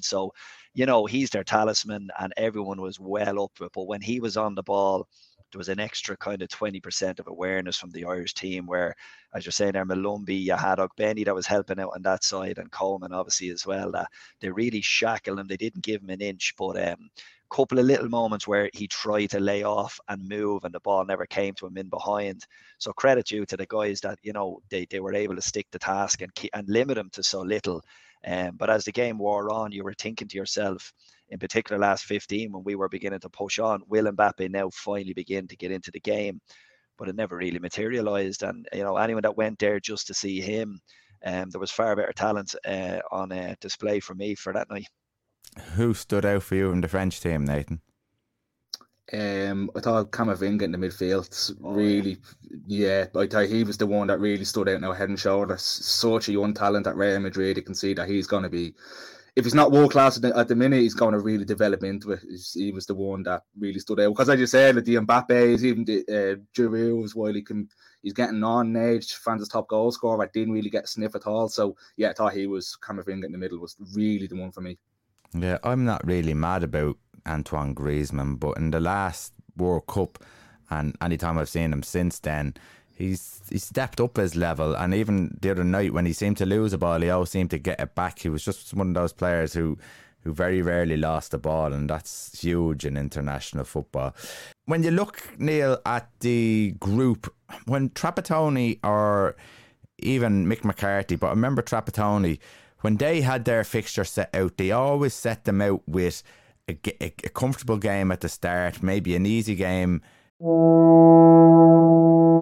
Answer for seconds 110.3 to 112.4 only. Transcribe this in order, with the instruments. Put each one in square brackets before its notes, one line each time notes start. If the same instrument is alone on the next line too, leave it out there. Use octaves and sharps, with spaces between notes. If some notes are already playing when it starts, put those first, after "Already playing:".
[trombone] E3
E3